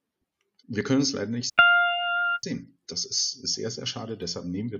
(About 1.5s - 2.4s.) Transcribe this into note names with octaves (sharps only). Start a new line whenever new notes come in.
F5